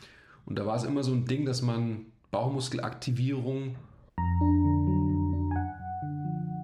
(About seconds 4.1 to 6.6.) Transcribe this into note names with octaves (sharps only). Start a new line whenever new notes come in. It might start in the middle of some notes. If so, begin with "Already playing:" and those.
F2 A#5
D4
D3
F#3
F2
D4
G#5
F#2 F#5
F#2
D3
F3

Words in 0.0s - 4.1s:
Und da war es immer so ein Ding, dass man Bauchmuskelaktivierung